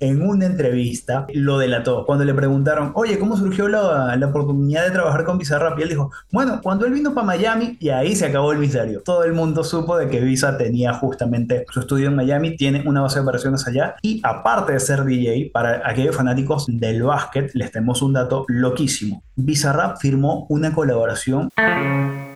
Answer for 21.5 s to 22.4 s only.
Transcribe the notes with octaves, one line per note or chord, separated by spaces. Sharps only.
A3
F3
C#3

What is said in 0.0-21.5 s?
en una entrevista lo delató. Cuando le preguntaron, oye, ¿cómo surgió la, la oportunidad de trabajar con Bizarrap? Y él dijo, bueno, cuando él vino para Miami y ahí se acabó el misterio. Todo el mundo supo de que Visa tenía justamente su estudio en Miami, tiene una base de operaciones allá y aparte de ser DJ, para aquellos fanáticos del básquet, les tenemos un dato loquísimo. Bizarrap firmó una colaboración